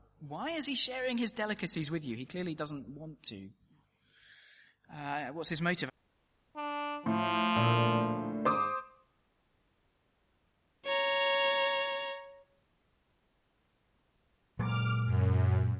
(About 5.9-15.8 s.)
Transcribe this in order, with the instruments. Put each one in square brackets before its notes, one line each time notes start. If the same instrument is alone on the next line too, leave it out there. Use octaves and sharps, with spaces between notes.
[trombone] D4
[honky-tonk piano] A2 [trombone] F3
[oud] D2 A#2
[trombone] G#2 [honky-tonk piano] C5 D6 D#6
[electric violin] C#5 A#5
[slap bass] A#2 F#3 G#3 [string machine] D6 F6
[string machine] F#2